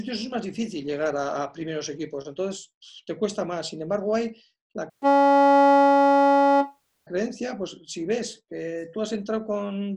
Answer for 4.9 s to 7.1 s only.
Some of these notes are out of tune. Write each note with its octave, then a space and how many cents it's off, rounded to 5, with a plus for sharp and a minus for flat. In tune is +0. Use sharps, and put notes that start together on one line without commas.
C#4 +15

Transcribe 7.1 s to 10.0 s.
creencia, pues si ves que tú has entrado con